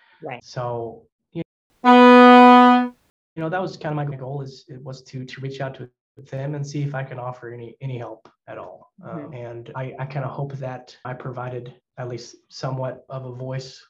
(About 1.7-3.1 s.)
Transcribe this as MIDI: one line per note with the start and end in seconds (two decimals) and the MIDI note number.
1.86 2.81 59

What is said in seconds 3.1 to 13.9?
know, that was kind of my goal is it was to to reach out to them and see if I can offer any any help at all. Uh, mm-hmm. and I, I kind of hope that I provided at least somewhat of a voice